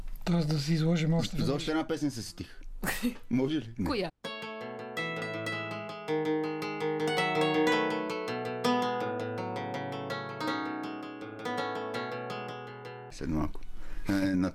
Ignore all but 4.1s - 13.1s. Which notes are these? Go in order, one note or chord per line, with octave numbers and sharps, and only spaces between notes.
A3 C#5
A3
B2
B2
E3 E5
A2
E5
A2
E5
G#3
G#3
G#3
D#3
D#3
G#3
G#3
D#3
D#3
F#5
F#3 E5
D#3
C#5
D#3
B4
A3
A3
A3
B2
B2
G#3 B3
G#3
A2
A2
F#3
C#3
C#3
A3
A3 C#4
A3
D#4
B2 C#4
B2
G#3
G#3
A2
A2
B3
A3 C#4
A3
B2 C#4
B2
G#3
G#3
B2
B2